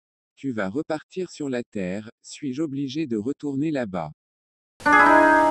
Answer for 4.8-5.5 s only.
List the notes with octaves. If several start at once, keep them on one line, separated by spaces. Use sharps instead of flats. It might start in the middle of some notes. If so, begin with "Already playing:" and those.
D4
G#4
E4
D#4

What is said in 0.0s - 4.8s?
Tu vas repartir sur la terre, suis-je obligé de retourner là-bas?